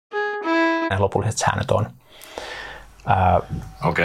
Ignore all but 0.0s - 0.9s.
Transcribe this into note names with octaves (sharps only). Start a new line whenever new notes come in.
G#4
E4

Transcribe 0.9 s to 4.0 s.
ne lopulliset säännöt on. Okei,